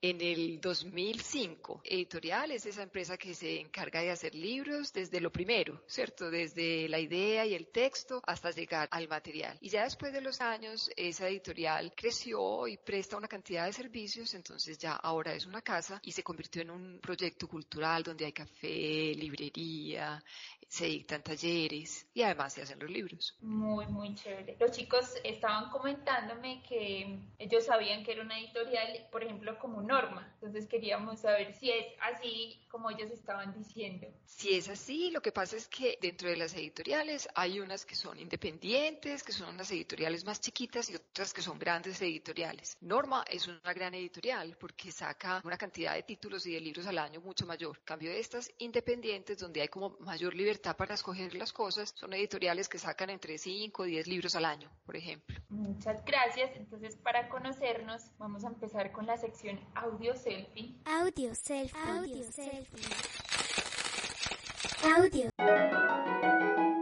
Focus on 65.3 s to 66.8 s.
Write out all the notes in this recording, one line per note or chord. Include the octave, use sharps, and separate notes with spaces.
G#4 B4 F#5
D#5
C#4 E5
F#4 B4 E5
C#4 A#5
F#4 B4
E4 F#5
G#4 B4 G5
E4 G#5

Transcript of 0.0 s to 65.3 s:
en el 2005. Editorial es esa empresa que se encarga de hacer libros desde lo primero, ¿cierto? Desde la idea y el texto hasta llegar al material. Y ya después de los años, esa editorial creció y presta una cantidad de servicios, entonces ya ahora es una casa y se convirtió en un proyecto cultural donde hay café, librería, se dictan talleres y además se hacen los libros. Muy, muy chévere. Los chicos estaban comentándome que ellos sabían que era una editorial, por ejemplo, como Norma. Entonces queríamos saber si es así como ellos estaban diciendo. Si es así, lo que pasa es que dentro de las editoriales hay unas que son independientes, que son unas editoriales más chiquitas y otras que son grandes editoriales. Norma es una gran editorial porque saca una cantidad de títulos y de libros al año mucho mayor. En cambio de estas independientes, donde hay como mayor libertad para escoger las cosas, son editoriales que sacan entre 5 o 10 libros al año, por ejemplo. Muchas gracias. Entonces, para conocernos, vamos a empezar con la sección audio selfie. Audio selfie. Audio selfie. Audio